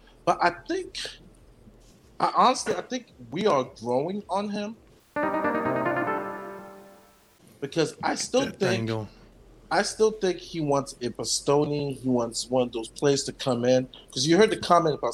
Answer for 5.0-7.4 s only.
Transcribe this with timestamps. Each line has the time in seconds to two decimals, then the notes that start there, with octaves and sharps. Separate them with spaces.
5.16 D4
5.23 G3 D#4
5.34 D#4
5.44 A#3 D4
5.55 D#4
5.65 C3 D#4
5.76 D#4
5.85 D4 F4
5.96 F4
6.07 G3 A4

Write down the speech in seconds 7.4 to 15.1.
because I still think angle. I still think he wants a Bastoni. He wants one of those players to come in because you heard the comment about